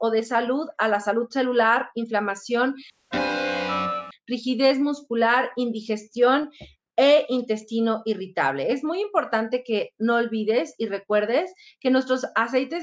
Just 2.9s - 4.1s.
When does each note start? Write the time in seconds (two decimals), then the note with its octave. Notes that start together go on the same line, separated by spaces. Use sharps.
3.13 F#2 C4 D4 G4 B4 C5 F5 G#5
3.69 D5 E6